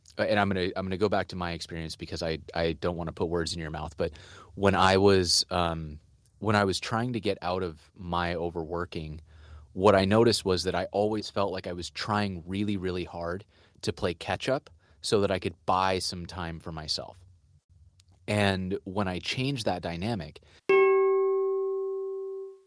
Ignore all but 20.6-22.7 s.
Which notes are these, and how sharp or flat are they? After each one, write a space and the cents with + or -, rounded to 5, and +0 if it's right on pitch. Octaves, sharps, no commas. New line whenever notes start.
G4 -25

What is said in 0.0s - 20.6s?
and I'm gonna I'm gonna go back to my experience because I I don't want to put words in your mouth, but when I was um, when I was trying to get out of my overworking, what I noticed was that I always felt like I was trying really really hard to play catch up so that I could buy some time for myself. And when I changed that dynamic